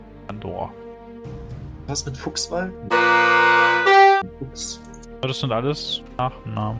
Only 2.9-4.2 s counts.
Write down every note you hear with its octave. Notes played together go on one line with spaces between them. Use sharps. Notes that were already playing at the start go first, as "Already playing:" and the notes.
A#2 F3 A#3 B4
G4